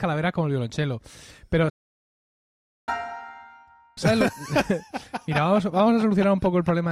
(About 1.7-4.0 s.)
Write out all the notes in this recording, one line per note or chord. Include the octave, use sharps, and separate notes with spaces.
F5 G5 A#5 E6 F6